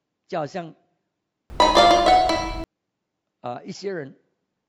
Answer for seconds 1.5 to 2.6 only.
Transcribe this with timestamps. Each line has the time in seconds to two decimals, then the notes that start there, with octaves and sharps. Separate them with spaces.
1.60 D#4 B5
1.75 F4 D5 F5
1.91 F4
2.06 E5 F#5
2.29 E4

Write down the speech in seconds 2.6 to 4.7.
啊，一些人，